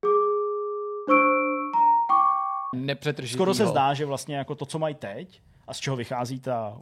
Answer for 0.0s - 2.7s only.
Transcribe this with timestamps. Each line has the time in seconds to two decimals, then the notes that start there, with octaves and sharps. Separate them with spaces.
0.03 G#4 D6
1.07 D4 C5 C#6 E6 D7
1.73 A#5
2.09 G5 C#6 D6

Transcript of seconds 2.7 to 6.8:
nepřetržitýho. Skoro se zdá, že vlastně jako to, co mají teď, a z čeho vychází ta